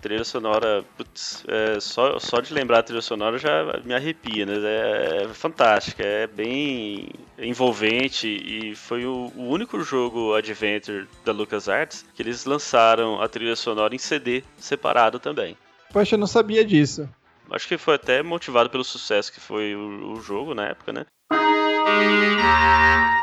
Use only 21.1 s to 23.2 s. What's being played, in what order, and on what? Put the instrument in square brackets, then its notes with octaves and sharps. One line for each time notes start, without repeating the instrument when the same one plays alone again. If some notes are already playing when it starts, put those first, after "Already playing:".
[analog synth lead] D#4 [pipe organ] G#4
[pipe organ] G#3 G4 G#4
[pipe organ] D#2 G4 A#6 [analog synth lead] A#5